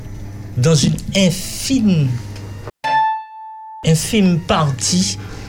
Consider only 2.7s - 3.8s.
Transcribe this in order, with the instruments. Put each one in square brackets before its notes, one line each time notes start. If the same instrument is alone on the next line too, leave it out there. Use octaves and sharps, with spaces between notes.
[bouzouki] A5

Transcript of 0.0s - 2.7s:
dans une infime,